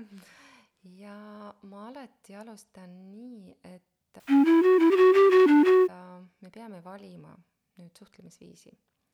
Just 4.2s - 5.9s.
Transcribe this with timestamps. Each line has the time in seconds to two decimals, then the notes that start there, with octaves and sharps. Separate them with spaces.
4.29 C#4
4.45 E4
4.63 F#4
4.79 E4
4.91 G4
4.97 F#4
5.14 G4
5.31 F#4
5.48 D4
5.65 F#4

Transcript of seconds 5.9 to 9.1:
äh, me peame valima nüüd suhtlemisviisi.